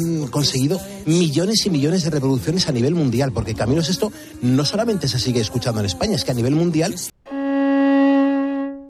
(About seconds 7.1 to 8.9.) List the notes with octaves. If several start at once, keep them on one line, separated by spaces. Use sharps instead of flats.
C#4